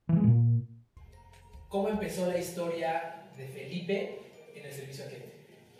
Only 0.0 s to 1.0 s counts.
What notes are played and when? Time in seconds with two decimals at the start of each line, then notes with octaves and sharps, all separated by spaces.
0.09 E3
0.16 G#3
0.24 A#2